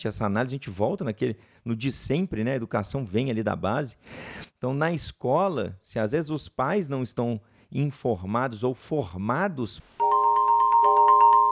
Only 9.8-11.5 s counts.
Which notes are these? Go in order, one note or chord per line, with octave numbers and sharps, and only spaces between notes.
G#4 D5 G5 A#5
C6
A#5
C6
A#5
C6
A#5
G#4 D5 G5 C6
A#5
C6
A#5
C6